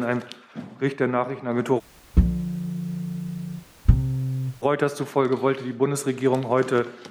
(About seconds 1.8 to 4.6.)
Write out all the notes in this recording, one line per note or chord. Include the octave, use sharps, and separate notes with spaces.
D3 F3
C3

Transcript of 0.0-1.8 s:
Ein Bericht der Nachrichtenagentur